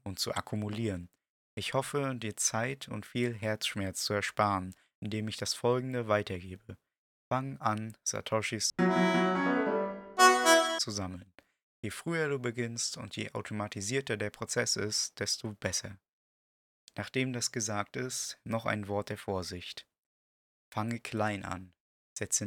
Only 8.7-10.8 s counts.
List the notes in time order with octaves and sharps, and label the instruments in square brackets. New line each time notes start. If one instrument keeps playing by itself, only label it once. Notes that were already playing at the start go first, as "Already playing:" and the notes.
[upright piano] F#3
[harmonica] E4
[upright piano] F#3
F#3
C#4
B3
A3
G3
[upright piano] B3 [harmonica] F#4
[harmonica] E4